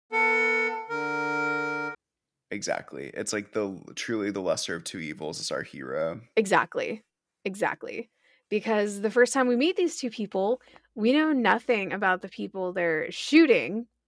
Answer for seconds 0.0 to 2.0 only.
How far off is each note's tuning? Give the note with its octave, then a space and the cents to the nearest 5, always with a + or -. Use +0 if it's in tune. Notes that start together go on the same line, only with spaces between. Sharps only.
B3 -25 A4 +25
D3 +0 A#4 -5